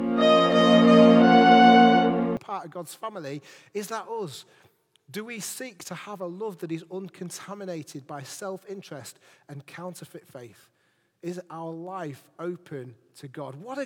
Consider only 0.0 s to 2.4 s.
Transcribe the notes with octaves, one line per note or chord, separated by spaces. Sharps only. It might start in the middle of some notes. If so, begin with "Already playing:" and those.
Already playing: F3 A#3 C#4
D#5
D#5
D#5
F#5